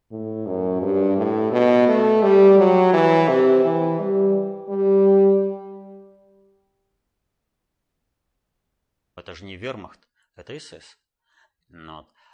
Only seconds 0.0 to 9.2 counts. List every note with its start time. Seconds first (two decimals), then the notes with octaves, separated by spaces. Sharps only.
0.11 A2
0.46 F#2
0.82 G2
1.18 A2
1.52 B2
1.88 A3
2.23 G3
2.58 F#3
2.93 E3
3.28 C3
3.64 E3
4.00 G3
4.69 G3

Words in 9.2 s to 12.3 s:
Это же не вермахт, это СС. Ну вот.